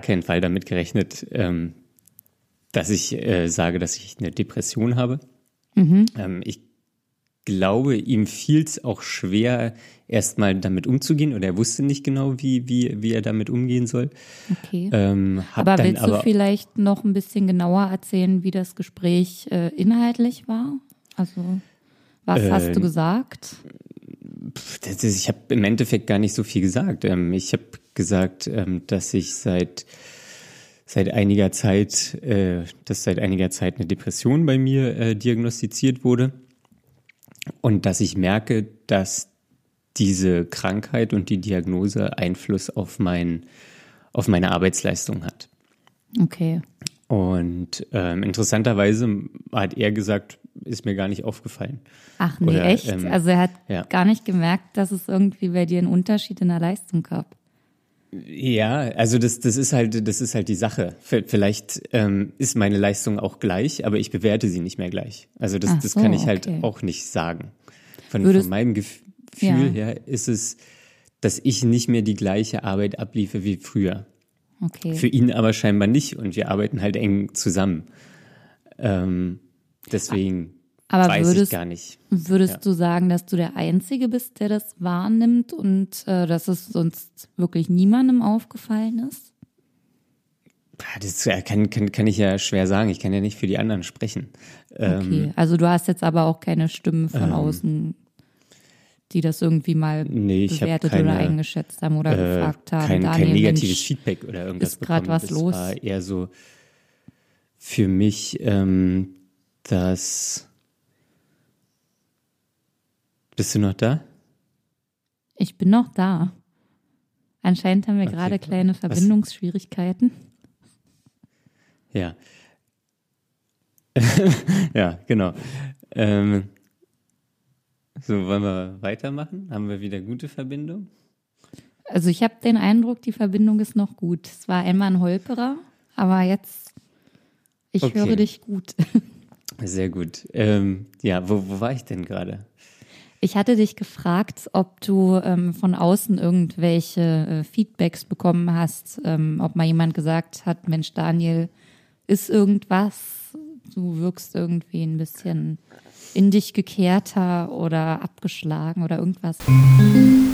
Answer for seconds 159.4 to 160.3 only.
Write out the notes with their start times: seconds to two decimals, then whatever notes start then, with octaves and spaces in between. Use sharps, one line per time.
159.48 C3
159.64 C3
159.79 G#3
159.95 C4